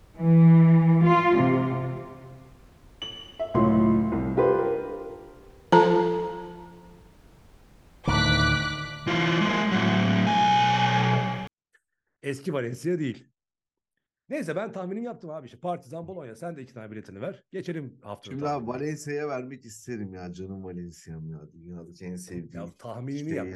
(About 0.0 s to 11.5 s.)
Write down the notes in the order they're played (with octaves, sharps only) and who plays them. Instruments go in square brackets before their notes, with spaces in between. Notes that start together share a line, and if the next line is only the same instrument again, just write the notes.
[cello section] E3
F4
C3
[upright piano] F#7
E5
C#2 A2 F#3 F4 C#5 C6
C2
D4 F4 G4 B4 C5
A#4
[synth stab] F3 [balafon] A4 A5 A#5
[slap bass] D2 A2 D#3 [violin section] D6 F#6 B6
[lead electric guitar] E3 F4
G#3 A#3
A2 F#3
B1 G#5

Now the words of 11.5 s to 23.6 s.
eski Valencia değil. Neyse ben tahminim yaptım abi işte Partizan Bologna sen de iki tane biletini ver. Geçelim haftanın Şimdi abi tahminine. Valencia'ya vermek isterim ya canım Valencia'm ya dünyadaki en sevdiğim. Ya tahminini şey yap yani.